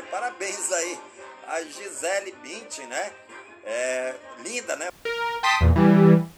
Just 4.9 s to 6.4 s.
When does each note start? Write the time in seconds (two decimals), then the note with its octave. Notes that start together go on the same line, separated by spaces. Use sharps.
5.05 A#4
5.43 G5 A5 C6 D#6 B6
5.61 E2 A#2
5.76 E3 G3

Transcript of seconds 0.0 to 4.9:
Parabéns aí a Gisele Bündchen, né? É, linda, né?